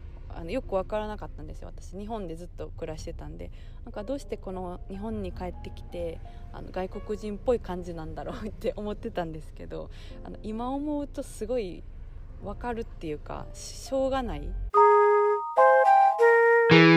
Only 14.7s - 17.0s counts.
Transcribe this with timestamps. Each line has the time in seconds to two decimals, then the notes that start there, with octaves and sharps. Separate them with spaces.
14.74 G#4 A#5 D#6
15.57 C5 E5 G#5 C6
15.85 G5
16.19 A#4
16.71 E3 G#4